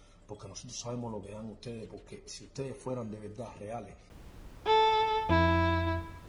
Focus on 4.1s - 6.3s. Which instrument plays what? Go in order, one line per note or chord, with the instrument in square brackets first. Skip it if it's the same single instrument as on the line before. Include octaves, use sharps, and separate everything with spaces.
[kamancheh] A4
[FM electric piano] F2 [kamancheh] E4